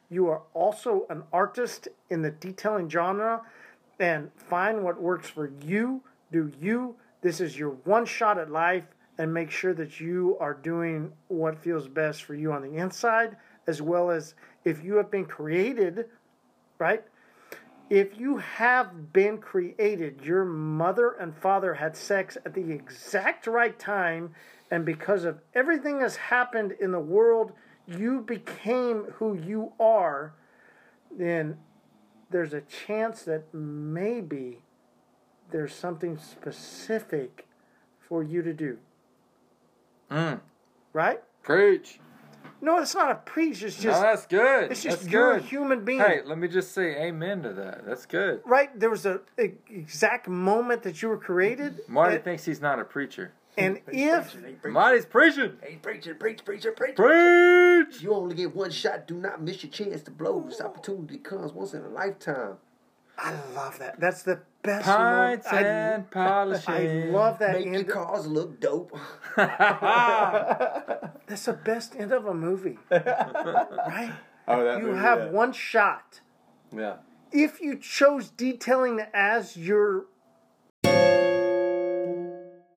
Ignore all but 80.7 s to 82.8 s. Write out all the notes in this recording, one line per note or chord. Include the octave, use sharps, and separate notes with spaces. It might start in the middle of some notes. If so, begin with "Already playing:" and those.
F3 C#5